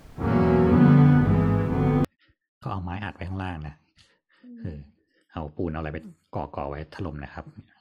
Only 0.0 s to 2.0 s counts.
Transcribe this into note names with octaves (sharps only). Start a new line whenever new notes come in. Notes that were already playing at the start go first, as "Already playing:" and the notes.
E2 B2 F#3 A#3 C#4
F2 D3 G3 B3
G#1 G#2 E3 G#3
F1 F2 D3 F#3 B3